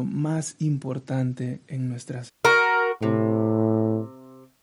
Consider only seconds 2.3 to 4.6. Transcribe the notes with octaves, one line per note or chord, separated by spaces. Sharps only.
F#4 A#4
A2 C3